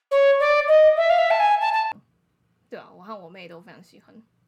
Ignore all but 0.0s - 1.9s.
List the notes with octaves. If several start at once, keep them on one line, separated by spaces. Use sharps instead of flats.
C#5
D5
D#5
E5
F5
E5
A5
G#5
A5
A5